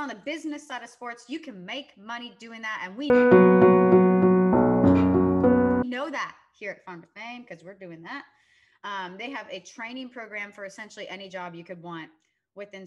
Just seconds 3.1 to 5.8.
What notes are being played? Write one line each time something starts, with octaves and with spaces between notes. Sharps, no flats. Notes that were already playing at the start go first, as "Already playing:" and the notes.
Already playing: B3
F#3
F#3
F#3
F#3
B1
F#2
F#3
B3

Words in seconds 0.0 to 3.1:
on the business side of sports, you can make money doing that. And we